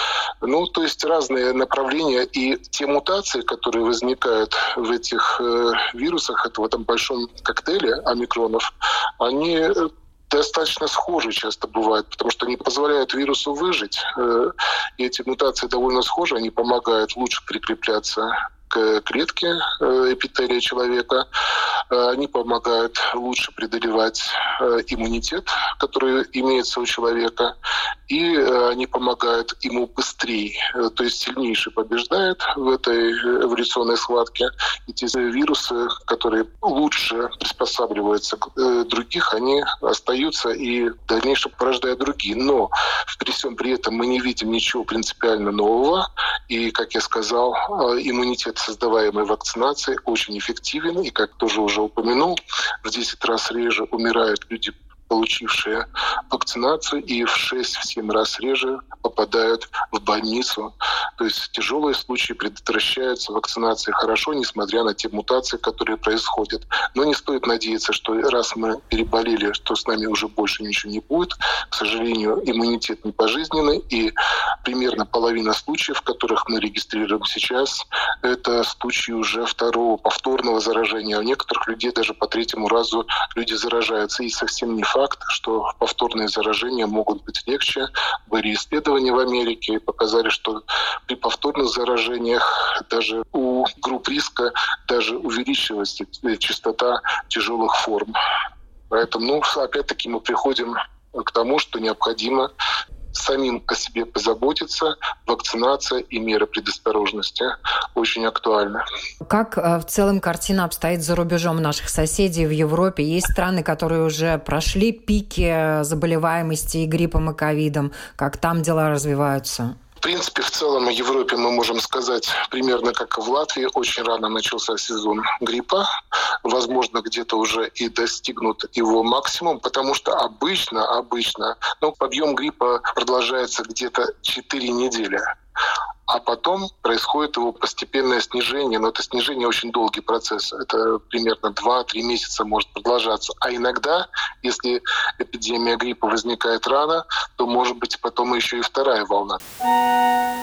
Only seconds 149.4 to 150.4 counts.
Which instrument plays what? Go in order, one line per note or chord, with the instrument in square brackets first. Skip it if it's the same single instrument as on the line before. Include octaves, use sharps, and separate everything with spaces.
[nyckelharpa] B3 A#5 [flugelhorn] F#5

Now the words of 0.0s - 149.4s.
Ну, то есть разные направления и те мутации, которые возникают в этих э, вирусах, это в этом большом коктейле омикронов, они э, достаточно схожи часто бывают, потому что они позволяют вирусу выжить. Э, и эти мутации довольно схожи, они помогают лучше прикрепляться к клетке э, эпителия человека. Э, они помогают лучше преодолевать э, иммунитет, который имеется у человека, и они помогают ему быстрее, то есть сильнейший побеждает в этой эволюционной схватке. Эти вирусы, которые лучше приспосабливаются к других, они остаются и в дальнейшем порождают другие. Но при всем при этом мы не видим ничего принципиально нового. И, как я сказал, иммунитет создаваемой вакцинации очень эффективен. И, как тоже уже упомянул, в 10 раз реже умирают люди получившие вакцинацию, и в 6-7 раз реже попадают в больницу. То есть тяжелые случаи предотвращаются вакцинацией хорошо, несмотря на те мутации, которые происходят. Но не стоит надеяться, что раз мы переболели, что с нами уже больше ничего не будет. К сожалению, иммунитет не пожизненный, и примерно половина случаев, которых мы регистрируем сейчас, это случаи уже второго повторного заражения. У некоторых людей даже по третьему разу люди заражаются. И совсем не факт, что повторные заражения могут быть легче. Были исследования в Америке показали, что при повторных заражениях даже у групп риска даже увеличивается частота тяжелых форм. Поэтому, ну, опять-таки мы приходим к тому, что необходимо самим о себе позаботиться, вакцинация и меры предосторожности очень актуальны. Как э, в целом картина обстоит за рубежом наших соседей в Европе? Есть страны, которые уже прошли пики заболеваемости и гриппом, и ковидом. Как там дела развиваются? В принципе, в целом в Европе мы можем сказать примерно как и в Латвии. Очень рано начался сезон гриппа. Возможно, где-то уже и достигнут его максимум, потому что обычно, обычно, ну, объем гриппа продолжается где-то 4 недели а потом происходит его постепенное снижение, но это снижение очень долгий процесс, это примерно 2-3 месяца может продолжаться. А иногда, если эпидемия гриппа возникает рано, то может быть потом еще и вторая волна.